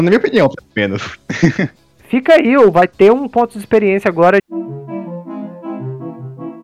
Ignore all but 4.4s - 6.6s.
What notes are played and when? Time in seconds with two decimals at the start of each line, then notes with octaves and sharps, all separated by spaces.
4.50 G3 A#3 E4
4.68 C#3
4.87 G3 A#3 E4
5.06 F3
5.25 G#3 C4 E4
5.44 F3
5.62 G#3 C4 E4
5.80 C3
6.00 E3 A#3 C#4 E4
6.19 C3
6.37 E3 A#3 C#4 E4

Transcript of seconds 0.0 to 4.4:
minha opinião, pelo menos. fica aí, ó, vai ter um ponto de experiência agora